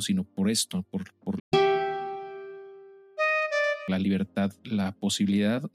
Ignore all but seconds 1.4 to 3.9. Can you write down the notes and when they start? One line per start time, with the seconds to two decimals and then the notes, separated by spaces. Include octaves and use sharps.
1.53 G4 E5 C#6
3.18 D#5
3.51 D5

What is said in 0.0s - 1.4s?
Sino por esto, por, por